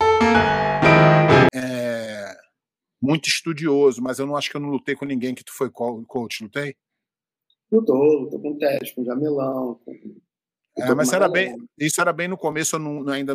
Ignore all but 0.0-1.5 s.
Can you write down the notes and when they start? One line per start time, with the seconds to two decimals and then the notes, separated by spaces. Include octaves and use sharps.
0.01 A4
0.21 A#3 A4
0.35 G1 G#5 F#6
0.82 D#3 F3 G#3 E4 D#5 D7
1.28 F#1 G2 C3 F3 G#4 G#5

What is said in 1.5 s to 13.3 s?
é muito estudioso, mas eu não acho que eu não lutei com ninguém que tu foi co- coach, lutei? Lutou, lutou com o Teste, com Jamelão, com, É, mas era bem, isso era bem no começo, eu não- ainda